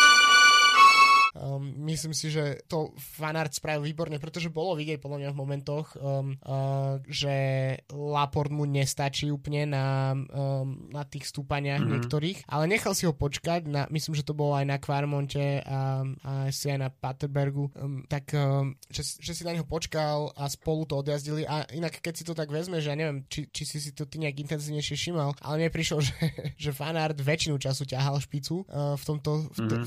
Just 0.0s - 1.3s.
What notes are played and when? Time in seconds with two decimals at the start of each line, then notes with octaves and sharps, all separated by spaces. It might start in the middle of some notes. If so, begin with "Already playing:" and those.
Already playing: D6 F#6
0.30 D6 F#6
0.76 C#6 E6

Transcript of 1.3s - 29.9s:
Um, myslím si, že to fanart spravil výborne, pretože bolo vidieť podľa mňa v momentoch, um, uh, že Laport mu nestačí úplne na, um, na tých stúpaniach mm-hmm. niektorých, ale nechal si ho počkať, na, myslím, že to bolo aj na Kvarmonte a, a si aj na Paterbergu, um, tak um, že, že si na neho počkal a spolu to odjazdili a inak keď si to tak vezme, že ja neviem, či, či si si to ty nejak intenzívnejšie všimal, ale mne prišlo, že, že fanart väčšinu času ťahal špicu uh, v, tomto, v, t- mm-hmm.